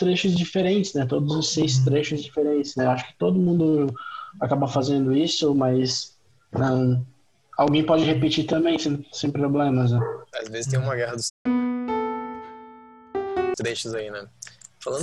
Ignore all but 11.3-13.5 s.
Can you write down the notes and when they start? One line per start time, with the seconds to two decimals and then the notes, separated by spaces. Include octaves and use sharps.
11.45 B3
11.88 A4
13.15 G4
13.36 F#4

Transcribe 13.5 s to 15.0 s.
trechos aí, né? Falando